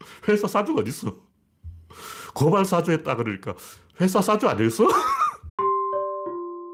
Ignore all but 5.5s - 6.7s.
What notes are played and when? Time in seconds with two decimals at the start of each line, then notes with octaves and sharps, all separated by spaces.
5.59 G4 C6
5.93 D5
6.26 F4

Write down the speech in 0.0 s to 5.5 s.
회사 사주가 어딨어? 고발 사주했다 그러니까 회사 사주 아니었어?